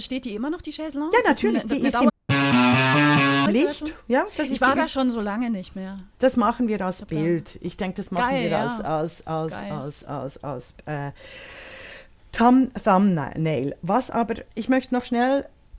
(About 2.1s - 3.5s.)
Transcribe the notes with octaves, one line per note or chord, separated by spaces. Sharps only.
C#3
B2
C3
D3
C#3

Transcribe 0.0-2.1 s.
Steht die immer noch, die Chaise Longue? Ja, Ist natürlich, eine- die ist im?